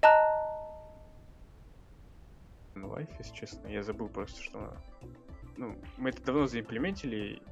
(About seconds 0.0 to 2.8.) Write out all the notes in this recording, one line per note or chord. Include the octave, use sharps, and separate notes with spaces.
D#5 A5 A#5 F#6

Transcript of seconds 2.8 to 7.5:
на лайф, если честно. Я забыл просто, что... Ну, мы это давно заимплементили,